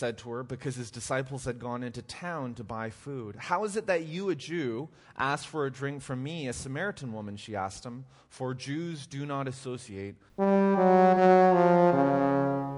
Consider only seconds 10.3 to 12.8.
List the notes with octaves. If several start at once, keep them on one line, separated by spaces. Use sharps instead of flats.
G3
F#3
F#3
F3
C#3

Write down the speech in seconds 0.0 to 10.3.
said to her, because his disciples had gone into town to buy food. How is it that you, a Jew, ask for a drink from me, a Samaritan woman? She asked him, for Jews do not associate